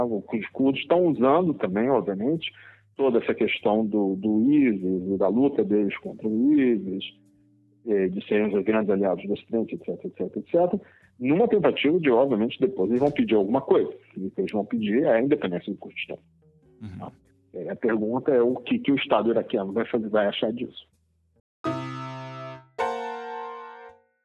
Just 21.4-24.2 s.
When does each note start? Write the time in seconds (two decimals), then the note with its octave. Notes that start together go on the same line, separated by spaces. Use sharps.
21.64 C3 E4 D#6
22.78 A#3 A#4 C5 F#5 A5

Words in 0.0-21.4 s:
Os curdos estão usando também, obviamente, toda essa questão do, do ISIS e da luta deles contra o ISIS, de serem os grandes aliados do Ocidente, etc, etc, etc, numa tentativa de, obviamente, depois eles vão pedir alguma coisa. E o que eles vão pedir é a independência do Kurdistão. Uhum. É, A pergunta é o que, que o Estado iraquiano vai, fazer, vai achar disso.